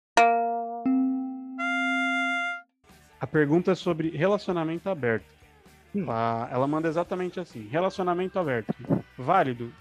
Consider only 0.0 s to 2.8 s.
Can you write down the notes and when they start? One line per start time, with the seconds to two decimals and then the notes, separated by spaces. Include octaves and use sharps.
0.17 A#3
0.86 C4
1.59 F5